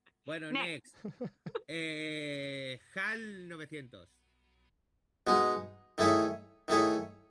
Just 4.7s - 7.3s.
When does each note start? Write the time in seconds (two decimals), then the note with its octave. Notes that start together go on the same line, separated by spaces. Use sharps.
5.27 B2 G#3 D#4
5.98 D#3 A3 E4 G#4 C#5
6.68 D#3 A3 E4 G#4 C#5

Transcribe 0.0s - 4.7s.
Bueno, Next. next. Eh, HAL 900.